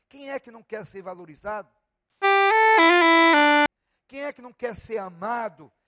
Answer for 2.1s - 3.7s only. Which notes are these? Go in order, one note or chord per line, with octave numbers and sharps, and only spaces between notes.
G4
A4
E4
F4
E4
D4